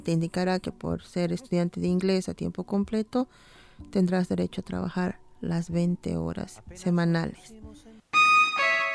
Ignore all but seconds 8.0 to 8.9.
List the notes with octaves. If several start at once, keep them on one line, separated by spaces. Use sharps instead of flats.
D#6
C#5 E5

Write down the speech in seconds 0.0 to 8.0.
te indicará que por ser estudiante de inglés a tiempo completo tendrás derecho a trabajar las 20 horas semanales.